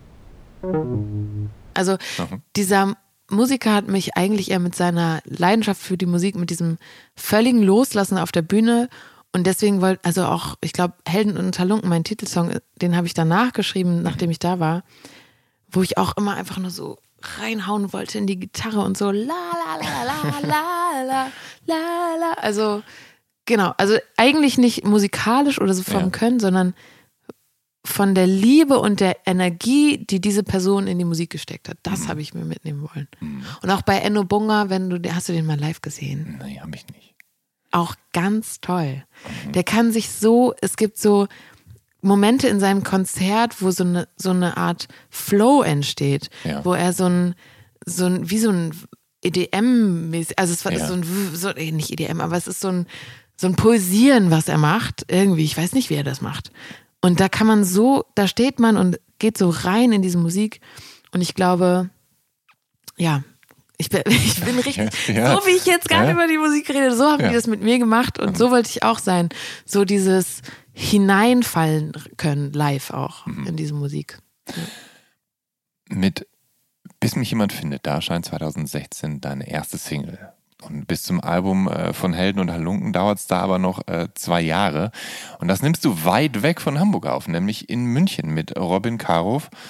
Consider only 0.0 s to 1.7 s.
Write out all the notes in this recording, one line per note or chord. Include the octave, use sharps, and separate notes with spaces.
F#3
D#3
B2
G#2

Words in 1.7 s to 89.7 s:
Also mhm. dieser Musiker hat mich eigentlich eher mit seiner Leidenschaft für die Musik, mit diesem völligen Loslassen auf der Bühne und deswegen wollte, also auch, ich glaube, Helden und Talunken, mein Titelsong, den habe ich danach geschrieben, nachdem ich da war, wo ich auch immer einfach nur so reinhauen wollte in die Gitarre und so la la la la la la la la. Also genau, also eigentlich nicht musikalisch oder so vom ja. Können, sondern von der Liebe und der Energie, die diese Person in die Musik gesteckt hat. Das mhm. habe ich mir mitnehmen wollen. Mhm. Und auch bei Enno Bunga, wenn du, hast du den mal live gesehen? Nein, habe ich nicht auch ganz toll. Mhm. Der kann sich so, es gibt so Momente in seinem Konzert, wo so eine, so eine Art Flow entsteht, ja. wo er so ein, so ein, wie so ein EDM, also es war ja. so ein, so, nicht EDM, aber es ist so ein, so ein Pulsieren, was er macht, irgendwie, ich weiß nicht, wie er das macht. Und da kann man so, da steht man und geht so rein in diese Musik. Und ich glaube, ja, ich bin, ich bin richtig, ja. so wie ich jetzt gerade ja. über die Musik rede, so haben ja. die das mit mir gemacht und so wollte ich auch sein. So dieses Hineinfallen können live auch mhm. in diese Musik. Mit Bis mich jemand findet, da erscheint 2016 deine erste Single. Und bis zum Album äh, von Helden und Halunken dauert es da aber noch äh, zwei Jahre. Und das nimmst du weit weg von Hamburg auf, nämlich in München mit Robin Karow